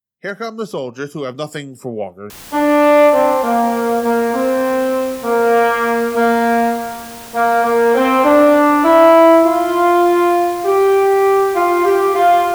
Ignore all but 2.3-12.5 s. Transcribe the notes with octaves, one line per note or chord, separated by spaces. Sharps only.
D4
C4
A#3
A#3
C4
A#3
A#3
A#3
A#3
C4
D4
E4
F4
G4
F4
G4
F4